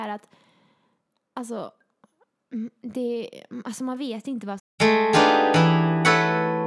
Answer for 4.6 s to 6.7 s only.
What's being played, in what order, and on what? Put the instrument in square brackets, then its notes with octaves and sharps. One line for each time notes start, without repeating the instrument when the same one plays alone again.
[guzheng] G#3 A3
B3 D4 D#4 F4 G4 G#4
E3 E4
A3 A4 B4 C#5 E5 F#5